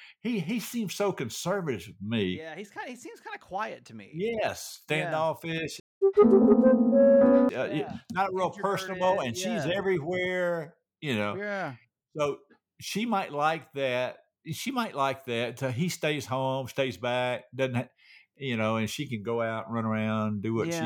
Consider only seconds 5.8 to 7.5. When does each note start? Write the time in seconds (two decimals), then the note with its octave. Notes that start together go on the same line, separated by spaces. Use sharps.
6.02 G4
6.17 G#4
6.22 A3 B3
6.31 G4
6.41 A#3 C4
6.47 G#4
6.62 C5
6.91 C#5
7.21 B3 C#4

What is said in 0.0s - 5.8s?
He he seems so conservative to me. Yeah, he's kind of. He seems kind of quiet to me. Yes, standoffish.